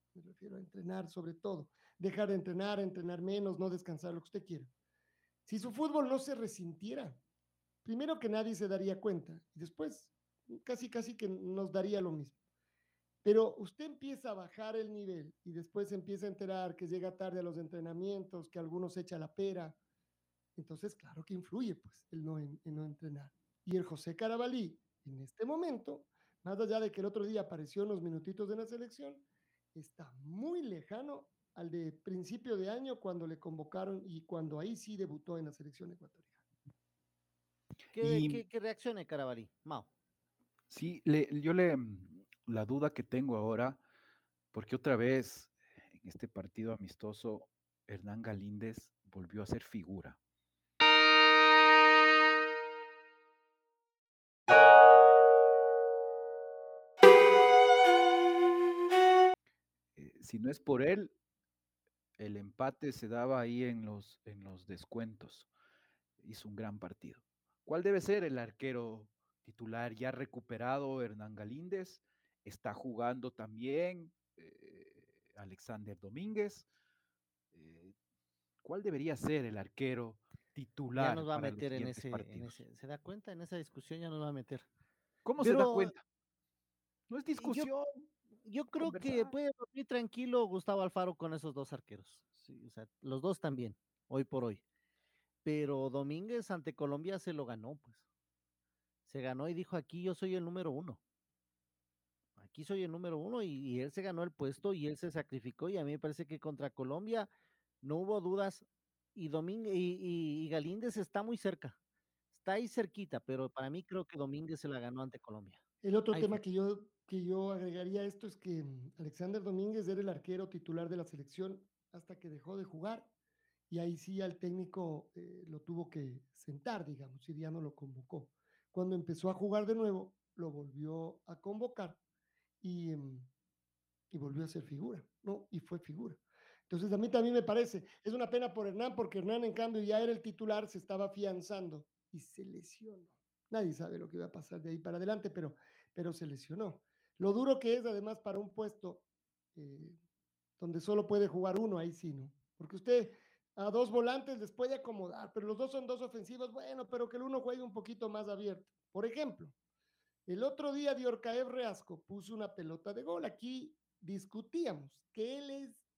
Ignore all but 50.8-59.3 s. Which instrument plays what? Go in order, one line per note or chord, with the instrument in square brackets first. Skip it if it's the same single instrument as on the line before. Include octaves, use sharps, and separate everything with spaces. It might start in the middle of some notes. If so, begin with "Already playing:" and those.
[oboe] D#4 [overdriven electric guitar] A#4
[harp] A#4 C#5 D#5 F#5 G#5
[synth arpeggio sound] G4 [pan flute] G#4 [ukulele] B4 [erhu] F#5
[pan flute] F4
[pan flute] F#4 [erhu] F#5